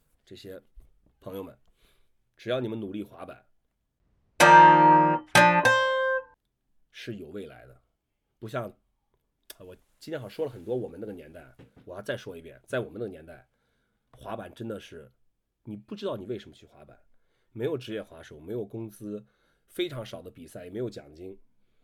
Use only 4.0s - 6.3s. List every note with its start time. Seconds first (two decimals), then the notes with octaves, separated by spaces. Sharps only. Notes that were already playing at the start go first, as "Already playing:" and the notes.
4.40 D#3 F3 A#3 D5
5.35 F3 D4
5.65 C5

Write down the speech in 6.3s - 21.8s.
是有未来的，不像我今天好像说了很多我们那个年代，我要再说一遍，在我们那个年代，滑板真的是你不知道你为什么去滑板，没有职业滑手，没有工资，非常少的比赛，也没有奖金，